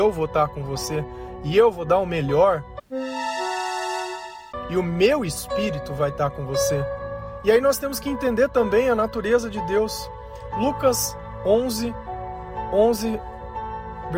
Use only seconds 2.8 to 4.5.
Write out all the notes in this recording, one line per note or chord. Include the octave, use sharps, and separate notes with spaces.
C4 E5 A5 A#5
F#4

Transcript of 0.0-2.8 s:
eu vou estar com você e eu vou dar o melhor